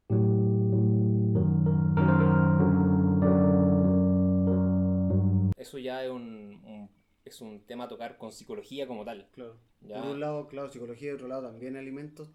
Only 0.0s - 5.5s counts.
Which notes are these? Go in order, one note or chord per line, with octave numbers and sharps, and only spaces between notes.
A2 F#3 G4
A2 F#3
F#2 D#3 F#3 A#4
A#4
F#2 D#3 F#3 A#4
C5
A#4
F#2 D3 F#3
F#2 D3 F#3 D5
F#2 F#3
F#2 F#3 A#4
G2 F#3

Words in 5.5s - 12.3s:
Eso ya es un, un- es un tema a tocar con psicología como tal. Claro. Ya. Por un lado, claro, psicología, y otro lado también alimentos